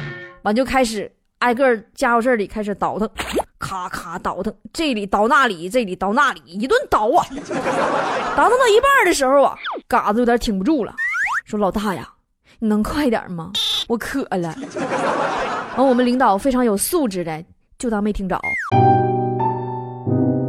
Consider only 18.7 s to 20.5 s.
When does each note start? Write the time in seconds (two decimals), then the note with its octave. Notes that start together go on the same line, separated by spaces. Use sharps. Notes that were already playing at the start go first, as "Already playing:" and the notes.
18.71 B2 G3 D#4 G5
19.39 A5
20.06 C3 E3 B3 D#4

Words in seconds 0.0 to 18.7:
完就开始挨个家伙事里开始倒腾，咔咔倒腾，这里倒那里，这里倒那里，一顿倒啊。倒腾到一半的时候啊，嘎子有点挺不住了，说：“老大呀，你能快点吗？我渴了。”完，我们领导非常有素质的，就当没听着。